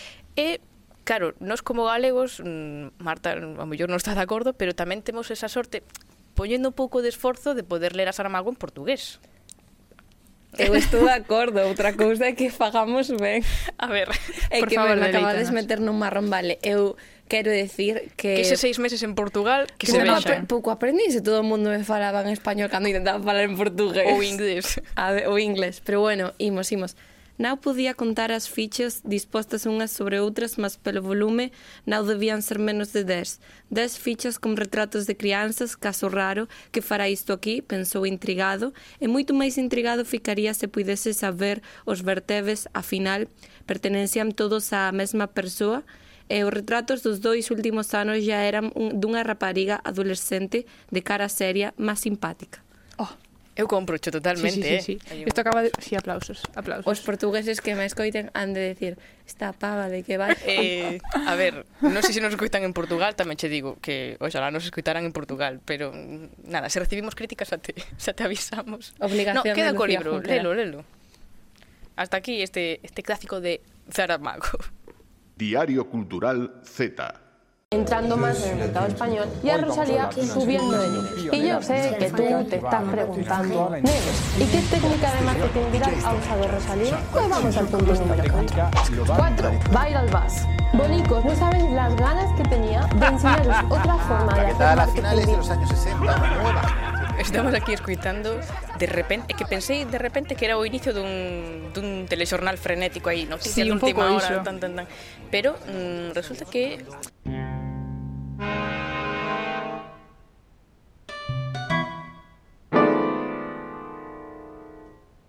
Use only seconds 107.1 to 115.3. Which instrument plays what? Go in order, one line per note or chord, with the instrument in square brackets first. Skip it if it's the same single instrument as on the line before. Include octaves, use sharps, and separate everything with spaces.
[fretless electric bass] C#2 C3
[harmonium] D#2 [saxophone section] G#3 [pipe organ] C4 D#4 B4
[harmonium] D#3 A3
[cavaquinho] D5
[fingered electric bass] C3
[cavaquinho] F#5
[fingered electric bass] E3 B3 [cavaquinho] E4 C#6
[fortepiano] D#3 F3 G#3 A3 B3 D5